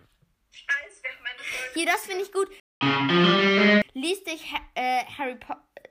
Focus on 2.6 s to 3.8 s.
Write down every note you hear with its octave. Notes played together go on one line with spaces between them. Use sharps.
C#3
F3
G3
G3
G#3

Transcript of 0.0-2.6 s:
Scheiß, wir haben eine Folge. Hier, das finde ich gut.